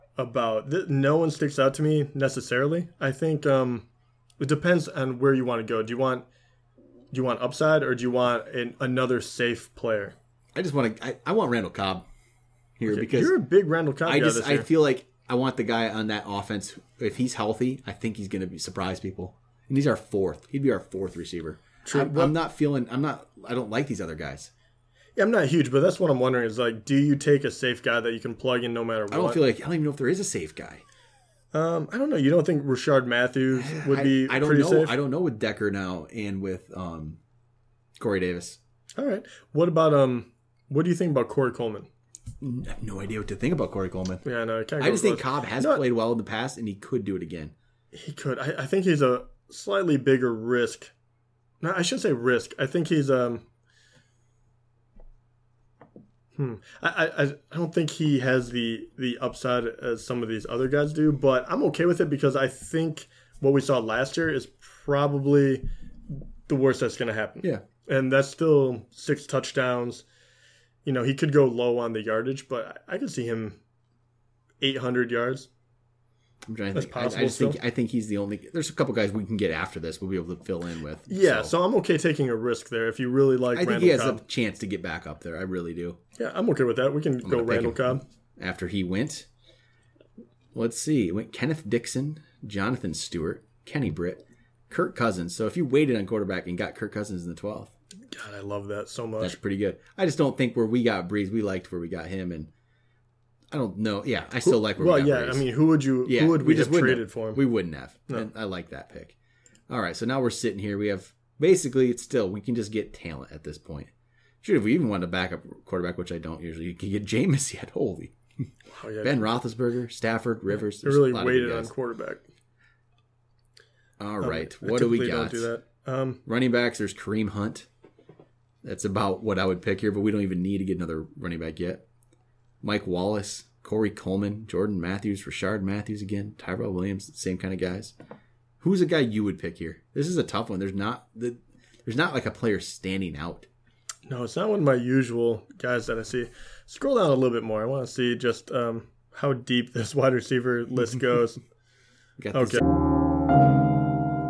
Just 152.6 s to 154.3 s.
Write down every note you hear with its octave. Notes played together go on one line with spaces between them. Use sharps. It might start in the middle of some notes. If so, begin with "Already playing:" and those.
Already playing: D#2 C#3 F3
C#2 C3 D#3 F5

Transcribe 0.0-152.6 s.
about. Th- no one sticks out to me necessarily. I think um, it depends on where you want to go. Do you want do you want upside or do you want an, another safe player? I just want to. I, I want Randall Cobb here because You're a big Randall Cobb I just I feel like I want the guy on that offense. If he's healthy, I think he's going to be surprise people. And he's our fourth. He'd be our fourth receiver. I'm, I'm not feeling. I'm not. I don't like these other guys. Yeah, I'm not huge, but that's what I'm wondering is like, do you take a safe guy that you can plug in no matter what? I don't feel like I don't even know if there is a safe guy. um, I don't know. You don't think Rishard Matthews would be I don't pretty know. safe? I don't know with Decker now and with um, Corey Davis. All right. What about um? What do you think about Corey Coleman? I have no idea what to think about Corey Coleman. Yeah, no, I, I just think Cobb has No, played well in the past, and he could do it again. He could. I, I think he's a slightly bigger risk. No, I shouldn't say risk. I think he's um. Hmm. I, I I- don't think he has the the upside as some of these other guys do, but I'm okay with it because I think what we saw last year is probably the worst that's going to happen. Yeah, and that's still six touchdowns. You know, he could go low on the yardage, but I I could see him 800 yards. I'm trying to think. I, I just think. I think he's the only. There's a couple guys we can get after this. We'll be able to fill in with. Yeah, So, so, I'm okay taking a risk there if you really like I think Randall he has Cobb. a chance to get back up there. I really do. Yeah, I'm okay with that. We can go gonna pick Randall. Cobb. After he went, let's see. It went Kenneth Dixon, Jonathan Stewart, Kenny Britt, Kirk Cousins. So if you waited on quarterback and got Kirk Cousins in the 12th, God, I love that so much. that's pretty good. I just don't think where we got Brees, we liked where we got him, and I don't know. Yeah, I still like where well, we yeah. I mean, who would you yeah, who would we, just have wouldn't traded for him? We wouldn't have. And I like that pick. All right, so now we're sitting here. We have basically it's still we can just get talent at this point. Shoot, if we even wanted a backup quarterback, which I don't usually, you can get Jameis yet. Holy Oh, yeah. Ben Roethlisberger, Stafford, Rivers. They really waited on quarterback. All right, I what do we got? Don't do that. Um, Running backs, there's Kareem Hunt. That's about what I would pick here, but we don't even need to get another running back yet. Mike Wallace, Corey Coleman, Jordan Matthews, Rishard Matthews again, Tyrell Williams, same kind of guys. Who's a guy you would pick here? This is a tough one. There's not the, there's not like a player standing out. no, it's not one of my usual guys that I see. Scroll down a little bit more. I want to see just um, how deep this wide receiver list goes. We got the Okay.